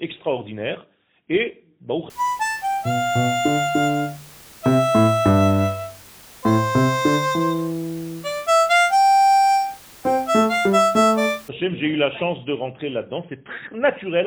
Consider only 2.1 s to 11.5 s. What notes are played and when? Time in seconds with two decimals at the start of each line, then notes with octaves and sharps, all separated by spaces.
2.18 B5
2.41 A5
2.63 G5
2.84 B2 F5
3.15 B2
3.45 D3
3.75 D3
4.65 C3 E5
4.95 A2
5.25 G2
6.45 A2 C5
6.75 C3
7.05 D3
7.35 E3
8.25 D5
8.48 E5
8.70 F5
8.92 G5
10.05 C4 G5
10.28 E5
10.35 A3
10.50 F5
10.65 G3
10.73 E5
10.95 A3 E5
11.17 D5